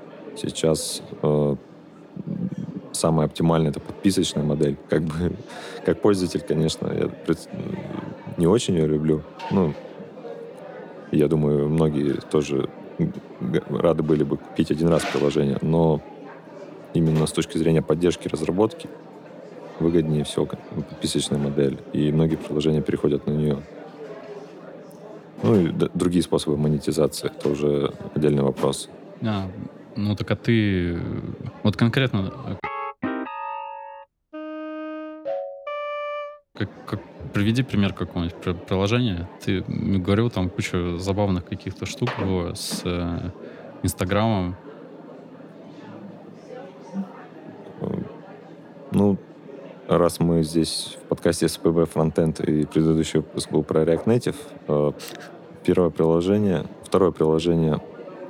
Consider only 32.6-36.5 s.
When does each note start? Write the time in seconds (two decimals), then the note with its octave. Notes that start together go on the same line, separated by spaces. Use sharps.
32.64 G#4 A4 C#5 C#6
33.04 C4 D#4 E4 G4 A#4
33.25 C#5 A5 A#5 D#6
34.34 D#4
35.25 C#5 E5 F#5
35.67 D5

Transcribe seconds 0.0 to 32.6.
сейчас э, самая оптимальная это подписочная модель. Как бы как пользователь, конечно, я не очень ее люблю. Ну, я думаю, многие тоже рады были бы купить один раз приложение, но именно с точки зрения поддержки разработки выгоднее всего подписочная модель, и многие приложения переходят на нее. Ну и другие способы монетизации, это уже отдельный вопрос. А, ну так а ты... Вот конкретно,